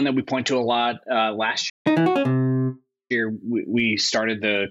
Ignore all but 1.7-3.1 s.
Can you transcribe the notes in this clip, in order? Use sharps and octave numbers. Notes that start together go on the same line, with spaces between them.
D#4
E3
F#4
C#4
C3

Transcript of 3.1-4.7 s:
year, we, we, started the